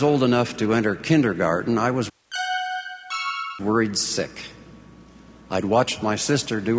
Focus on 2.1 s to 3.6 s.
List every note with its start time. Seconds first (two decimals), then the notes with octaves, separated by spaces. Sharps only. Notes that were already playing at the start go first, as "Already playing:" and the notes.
2.32 F#5 F#6 G6
3.10 C#6 E6 F6